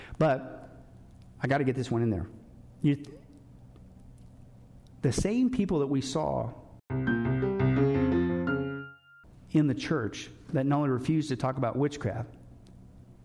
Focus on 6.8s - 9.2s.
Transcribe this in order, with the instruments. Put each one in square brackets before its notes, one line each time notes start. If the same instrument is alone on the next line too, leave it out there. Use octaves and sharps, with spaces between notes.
[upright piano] C2
A#2 G6
C2
G3
C2
C#3
F2
F3
F2
C#3 F6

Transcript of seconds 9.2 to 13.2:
in the church that not only refused to talk about witchcraft,